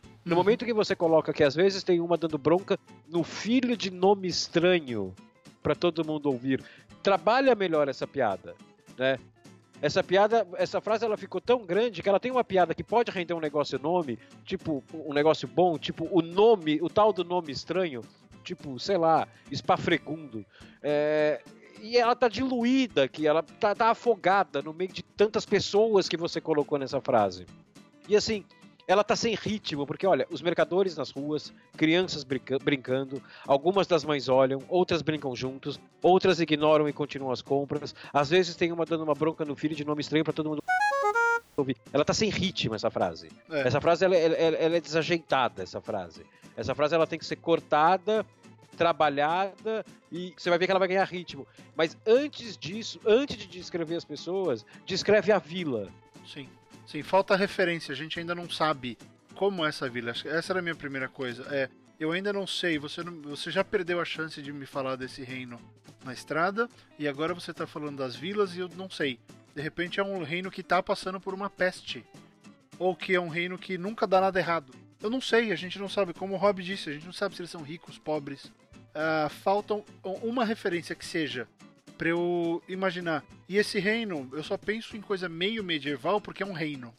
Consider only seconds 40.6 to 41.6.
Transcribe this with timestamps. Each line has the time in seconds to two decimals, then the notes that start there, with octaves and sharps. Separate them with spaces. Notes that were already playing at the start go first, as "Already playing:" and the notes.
40.68 F#5
40.80 G#5
40.91 C#5
41.03 G#4
41.14 A#4